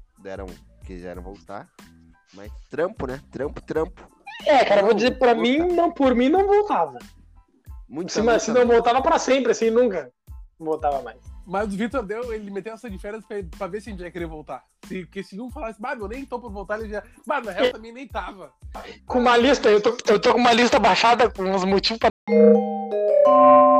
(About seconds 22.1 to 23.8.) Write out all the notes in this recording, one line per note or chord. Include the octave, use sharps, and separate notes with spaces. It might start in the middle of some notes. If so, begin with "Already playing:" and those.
G#3 A#4 B4 D#5
G5
G#4 D#5
C#5 D5
C4 D5 F#5 C6